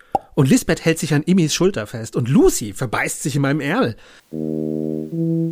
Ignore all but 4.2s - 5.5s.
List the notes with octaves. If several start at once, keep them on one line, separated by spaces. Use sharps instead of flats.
D#2
E3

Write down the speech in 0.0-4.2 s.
Und Lisbeth hält sich an Immis Schulter fest. Und Lucy verbeißt sich in meinem Ärmel.